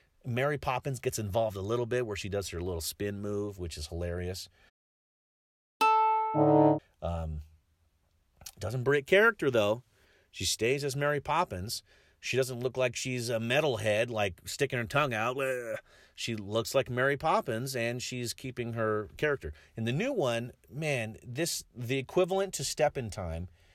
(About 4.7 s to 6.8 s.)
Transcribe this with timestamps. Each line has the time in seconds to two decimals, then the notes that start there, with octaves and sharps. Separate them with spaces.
5.81 A4
6.34 A2 D3 D#4